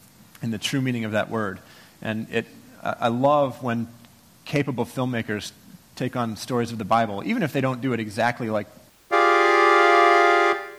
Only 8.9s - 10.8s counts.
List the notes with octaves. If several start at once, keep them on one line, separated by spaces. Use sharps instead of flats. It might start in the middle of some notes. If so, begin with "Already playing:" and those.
F4 G4 G#4 D5 F5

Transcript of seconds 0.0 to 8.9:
in the true meaning of that word. And it, I love when capable filmmakers take on stories of the Bible, even if they don't do it exactly like,